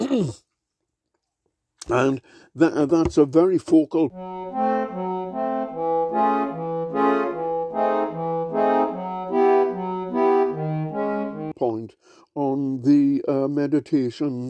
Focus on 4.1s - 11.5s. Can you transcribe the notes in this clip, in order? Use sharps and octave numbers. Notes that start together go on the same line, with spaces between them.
F#3
A3 C4
F#3
A3 C4
E3
A3 C#4 F4 G#4
E3
A3 C#4 F4 G#4
E3
A3 C4 D#4 G#4
E3
A3 C4 D#4 G#4
F#3
B3 E4 G4
F#3
B3 E4 G4
D#3
G#3 C#4
D#3